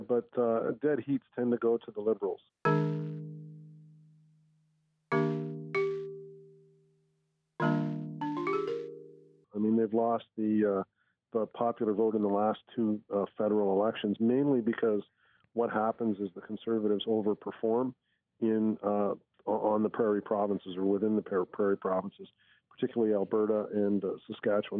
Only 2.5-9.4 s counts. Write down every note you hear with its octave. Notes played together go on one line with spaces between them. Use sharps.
D#3 G#3 D4 G#4
D#3 A#3 D4 G4
G4
D#3 G3 A#3 D4 F4
D4
F4
G4
G#4
A#4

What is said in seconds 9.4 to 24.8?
I mean, they've lost the uh, the popular vote in the last two uh, federal elections, mainly because what happens is the Conservatives overperform in uh, on the prairie provinces or within the prairie provinces, particularly Alberta and uh, Saskatchewan.